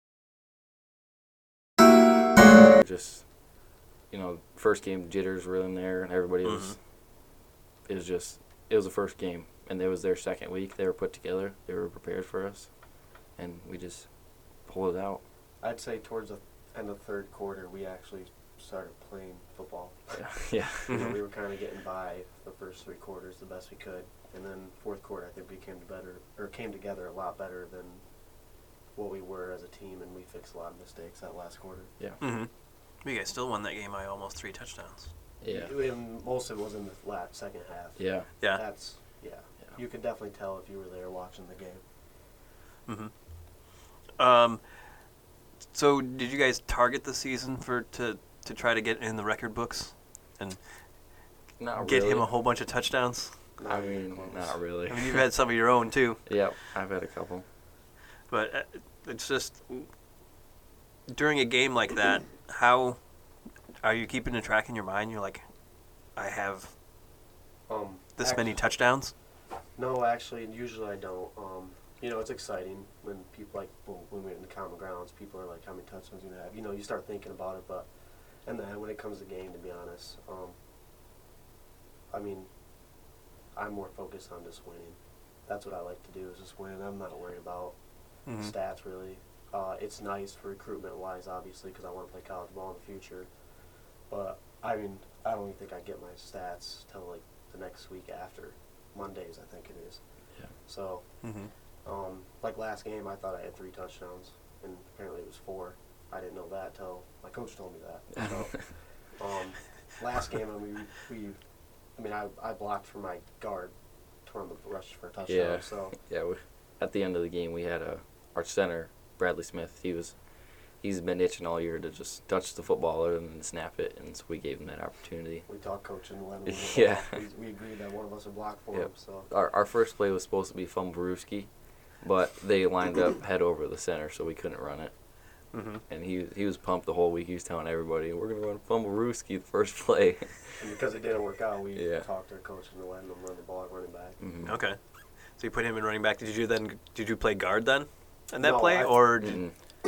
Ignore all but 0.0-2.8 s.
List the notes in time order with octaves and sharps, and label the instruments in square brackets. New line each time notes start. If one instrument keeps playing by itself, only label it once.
[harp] A#3 F#4 G4 [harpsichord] E4
[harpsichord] A#1 A#2 F#5 [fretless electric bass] G#3 A3 [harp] C#5 D5 C6